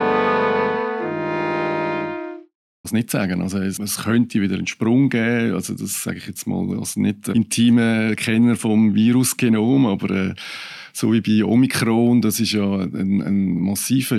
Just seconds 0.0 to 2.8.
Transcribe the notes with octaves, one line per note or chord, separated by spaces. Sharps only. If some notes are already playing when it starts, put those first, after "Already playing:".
Already playing: G2 D3 F3 G#3 A3 B3
G2 D#3 G#3 D#4 F4